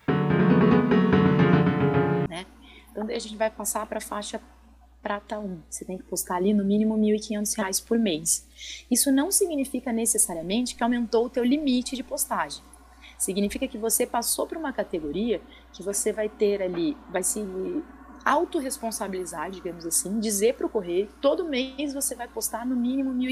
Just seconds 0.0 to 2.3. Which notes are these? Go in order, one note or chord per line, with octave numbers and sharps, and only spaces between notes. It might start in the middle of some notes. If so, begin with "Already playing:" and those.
D3 F#3
F3 G#3
F#3 A3
G#3 B3
F#3 A3
G#3 B3
F#3 A3
D3 F#3
D3
C#3 F3
D3
D3
C#3
C#3 F3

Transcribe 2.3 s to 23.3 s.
Né? Então, a gente vai passar para a faixa prata 1. Você tem que postar ali no mínimo R$ 1.500 por mês. Isso não significa necessariamente que aumentou o teu limite de postagem. Significa que você passou para uma categoria que você vai ter ali, vai se autorresponsabilizar, digamos assim, dizer para o correio todo mês você vai postar no mínimo R$